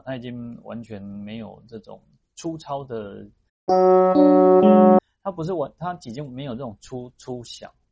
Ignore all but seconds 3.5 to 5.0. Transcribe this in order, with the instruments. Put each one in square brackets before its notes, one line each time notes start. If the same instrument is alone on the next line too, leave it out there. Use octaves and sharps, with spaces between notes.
[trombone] F#3 [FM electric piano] F#4
[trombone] F#3 [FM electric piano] D4
[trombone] F#3 [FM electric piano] G#3